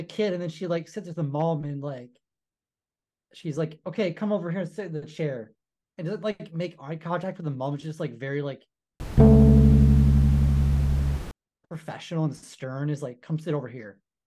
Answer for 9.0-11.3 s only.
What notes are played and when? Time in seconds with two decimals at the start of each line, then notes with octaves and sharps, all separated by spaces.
9.18 C#2 A3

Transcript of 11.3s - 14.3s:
professional and stern is like, come sit over here.